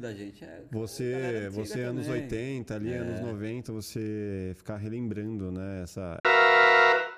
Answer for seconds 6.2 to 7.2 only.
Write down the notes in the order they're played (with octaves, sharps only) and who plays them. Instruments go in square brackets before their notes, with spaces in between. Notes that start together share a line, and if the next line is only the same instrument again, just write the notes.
[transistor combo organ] F#4 A#4 B4 E5 F5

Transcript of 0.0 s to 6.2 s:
da gente é. Você, você anos também. 80, ali, É. anos 90, você ficar relembrando né, essa,